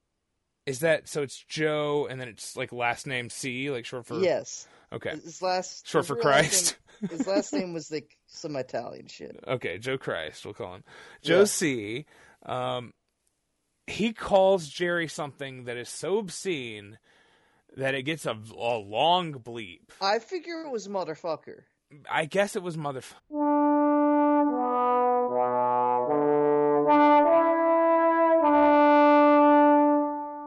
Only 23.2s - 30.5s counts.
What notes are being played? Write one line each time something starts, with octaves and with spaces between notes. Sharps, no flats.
D4
B3
B2
D3
D4
E4
D4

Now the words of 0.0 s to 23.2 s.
Is that so? It's Joe, and then it's like last name C, like short for Yes. Okay, His last Short his for Christ. name- his last name was like some Italian shit. okay, Joe Christ, we'll call him Joe Yeah. C. Um, he calls Jerry something that is so obscene that it gets a, a long bleep. I figure it was motherfucker. I guess it was motherfucker.